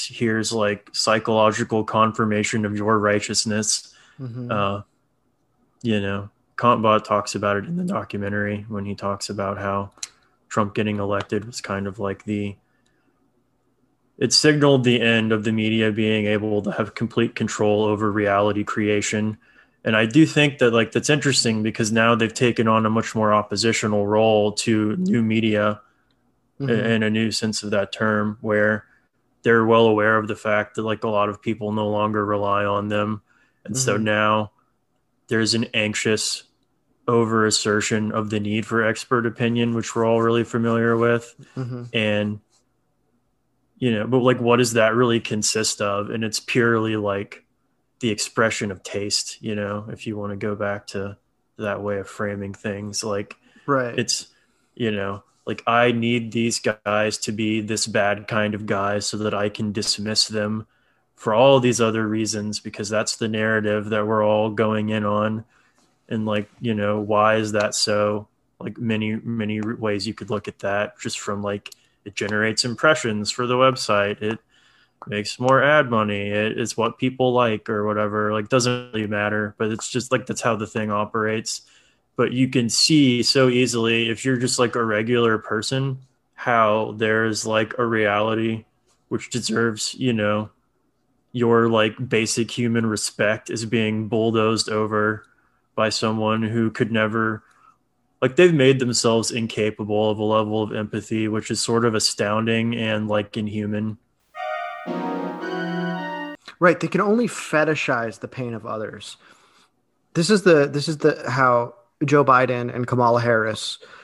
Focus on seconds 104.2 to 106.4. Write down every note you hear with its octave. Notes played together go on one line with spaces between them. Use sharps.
D#5 F5 F#5 D6
F3 F#3 A#3 B3 C#4 D#4
F3 E4 F#4 F#6 G6
D4 A#5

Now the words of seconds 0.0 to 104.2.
Here's like psychological confirmation of your righteousness. Mm-hmm. Uh, you know, Kantbot talks about it in the documentary when he talks about how Trump getting elected was kind of like the it signaled the end of the media being able to have complete control over reality creation. And I do think that like that's interesting because now they've taken on a much more oppositional role to new media mm-hmm. in a new sense of that term, where they're well aware of the fact that like a lot of people no longer rely on them, and mm-hmm. so now there's an anxious over assertion of the need for expert opinion, which we're all really familiar with, mm-hmm. and you know, but like, what does that really consist of? And it's purely like the expression of taste, you know, if you want to go back to that way of framing things, like, right, it's you know like I need these guys to be this bad kind of guy so that I can dismiss them for all these other reasons because that's the narrative that we're all going in on and like you know why is that so like many many ways you could look at that just from like it generates impressions for the website. It makes more ad money. It's what people like or whatever. Like doesn't really matter, but it's just like that's how the thing operates. But you can see so easily if you're just like a regular person how there's like a reality which deserves, you know, your like basic human respect is being bulldozed over by someone who could never like they've made themselves incapable of a level of empathy which is sort of astounding and like inhuman.